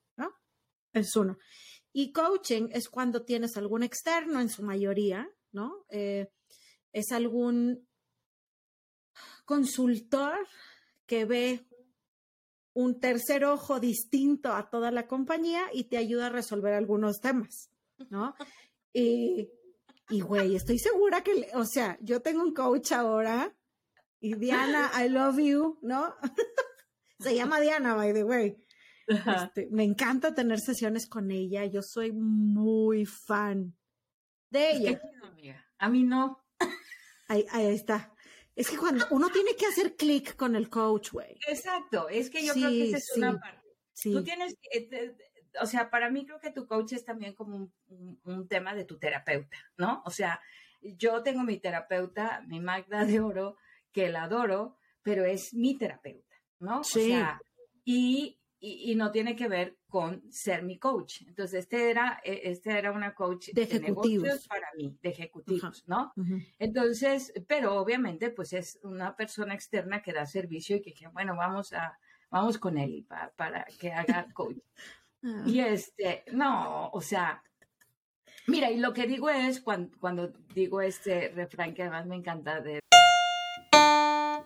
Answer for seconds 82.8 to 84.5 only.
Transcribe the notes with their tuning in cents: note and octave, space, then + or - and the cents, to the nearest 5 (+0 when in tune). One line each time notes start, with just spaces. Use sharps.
F5 +20
D4 +25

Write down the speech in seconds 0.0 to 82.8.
¿no? Es uno. Y coaching es cuando tienes algún externo en su mayoría, ¿no? Eh, es algún consultor que ve un tercer ojo distinto a toda la compañía y te ayuda a resolver algunos temas, ¿no? Y, y güey, estoy segura que, o sea, yo tengo un coach ahora y Diana, I love you, ¿no? Se llama Diana, by the way. Este, me encanta tener sesiones con ella. Yo soy muy fan de ella. A mí no. Ahí, está. Es que cuando uno tiene que hacer clic con el coach, güey. Exacto. Es que yo creo que esa es una parte. Tú tienes, eh, o sea, para mí creo que tu coach es también como un tema de tu terapeuta, ¿no? O sea, yo tengo mi terapeuta, mi Magda de Oro, que la adoro, pero es mi terapeuta, ¿no? Sí. O sea, y, no tiene que ver con ser mi coach. Entonces, este era, e, este era una coach de, ejecutivos para mí, de ejecutivos, ¿no? Entonces, pero obviamente, pues es una persona externa que da servicio y que, bueno, vamos a, vamos con él para, para que haga coach. Ah. Y este, no, o sea, Mira, y lo que digo es, cuando, digo este refrán que además me encanta de